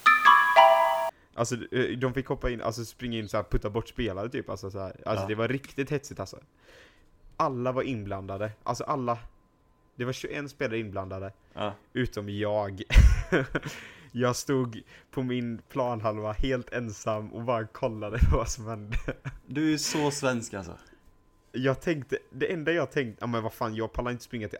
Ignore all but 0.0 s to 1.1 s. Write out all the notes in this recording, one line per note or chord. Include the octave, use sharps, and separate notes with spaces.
D#6 E6 A6 D7
B5 C#6 D6 G#6
E5 G5 A#5 B5